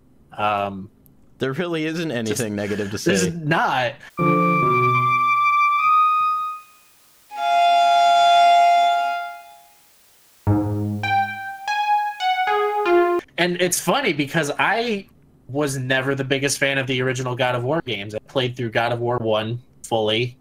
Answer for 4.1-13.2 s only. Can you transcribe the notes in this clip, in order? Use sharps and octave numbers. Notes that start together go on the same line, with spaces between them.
D3 F3 D6
B2
C6
D#6
F5 G#5
G#2
G5
G#5
F#5
G#4
F4